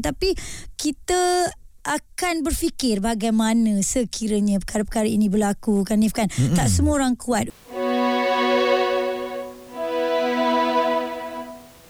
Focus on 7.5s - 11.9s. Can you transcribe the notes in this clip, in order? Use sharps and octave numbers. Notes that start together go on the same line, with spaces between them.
B3 F#4 C#5
B3 E4 B4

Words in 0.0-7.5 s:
tapi kita akan berfikir bagaimana sekiranya perkara-perkara ini berlaku kan Nif kan? Mm-mm. tak semua orang kuat